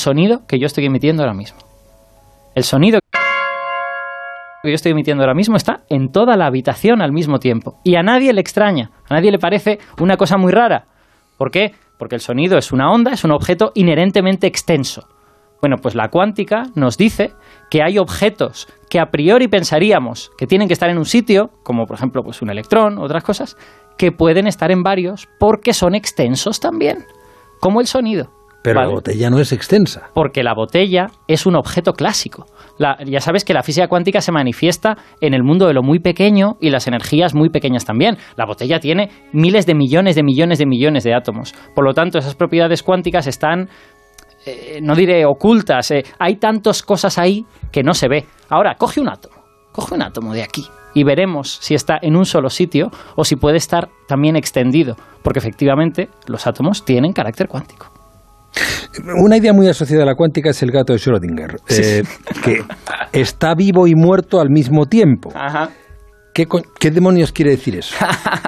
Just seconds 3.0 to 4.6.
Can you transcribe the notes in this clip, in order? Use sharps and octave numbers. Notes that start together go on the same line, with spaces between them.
C#5 F5 C6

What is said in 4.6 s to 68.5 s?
que yo estoy emitiendo ahora mismo está en toda la habitación al mismo tiempo. Y a nadie le extraña, a nadie le parece una cosa muy rara. ¿Por qué? Porque el sonido es una onda, es un objeto inherentemente extenso. Bueno, pues la cuántica nos dice que hay objetos que a priori pensaríamos que tienen que estar en un sitio, como por ejemplo pues un electrón, otras cosas, que pueden estar en varios porque son extensos también, como el sonido. Pero ¿vale? la botella no es extensa. Porque la botella es un objeto clásico. La- ya sabes que la física cuántica se manifiesta en el mundo de lo muy pequeño y las energías muy pequeñas también. La botella tiene miles de millones de millones de millones de átomos. Por lo tanto, esas propiedades cuánticas están, eh, no diré ocultas, eh, hay tantas cosas ahí que no se ve. Ahora, coge un átomo, coge un átomo de aquí y veremos si está en un solo sitio o si puede estar también extendido, porque efectivamente los átomos tienen carácter cuántico. Una idea muy asociada a la cuántica es el gato de Schrödinger, eh, que está vivo y muerto al mismo tiempo. Ajá. ¿Qué, qué demonios quiere decir eso?